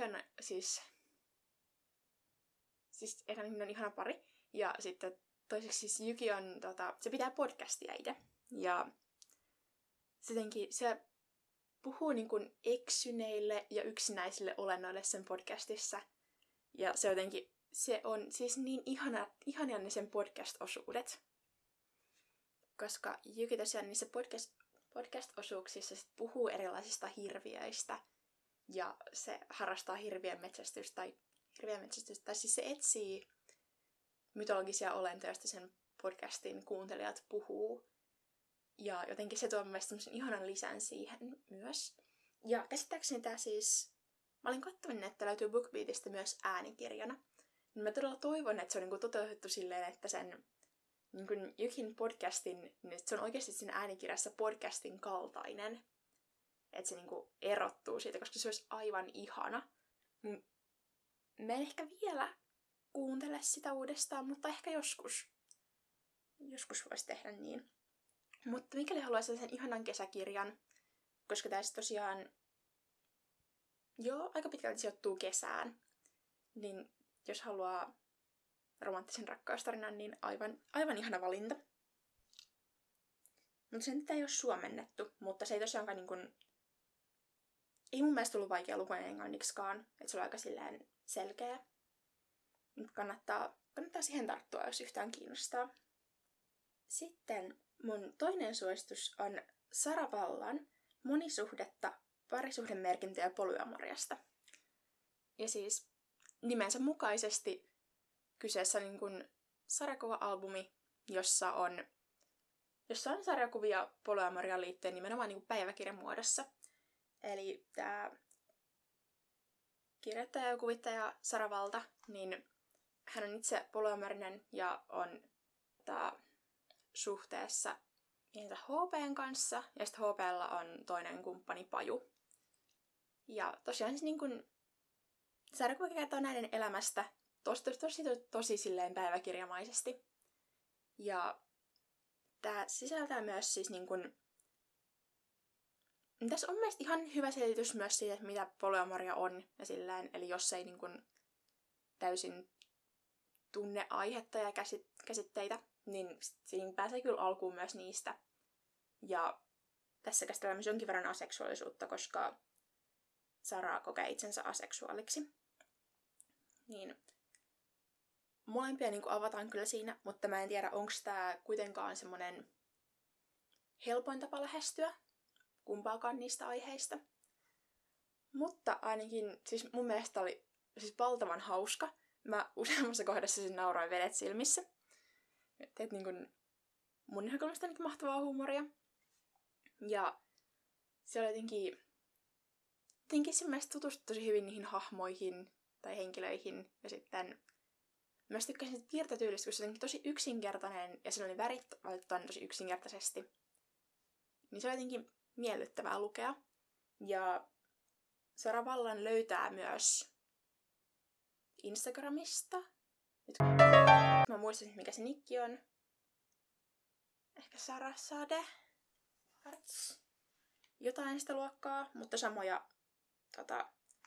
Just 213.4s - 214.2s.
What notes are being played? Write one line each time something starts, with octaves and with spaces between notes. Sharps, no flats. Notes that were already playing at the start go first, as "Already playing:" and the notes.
Already playing: F#1 F#2 C#3
D5 E5
C#5 D#5
G5 A5